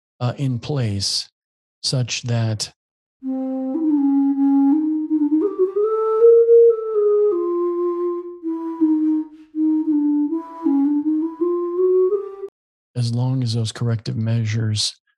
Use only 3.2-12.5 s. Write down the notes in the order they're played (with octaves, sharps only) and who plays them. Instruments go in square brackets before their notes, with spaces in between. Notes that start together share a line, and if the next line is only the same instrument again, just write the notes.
[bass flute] C4
E4
D#4
D4
C#4
C#4
D#4
D#4
D4
D#4
G#4
G4
F#4
G4
G#4
A4
A#4
A#4
A4
G#4
F4
E4
D#4
D#4
D#4
D4
E4
C#4
D4
D#4
E4
F4
F#4
G#4
G4